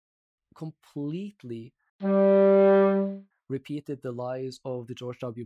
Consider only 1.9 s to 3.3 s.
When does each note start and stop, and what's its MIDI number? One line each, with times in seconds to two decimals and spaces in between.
2.03 3.18 55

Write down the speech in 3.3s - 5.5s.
repeated the lies of the George W.